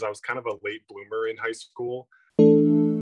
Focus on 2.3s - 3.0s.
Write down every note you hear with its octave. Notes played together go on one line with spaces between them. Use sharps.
E3 A3 D4 A4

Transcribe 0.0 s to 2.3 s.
I was kind of a late bloomer in high school.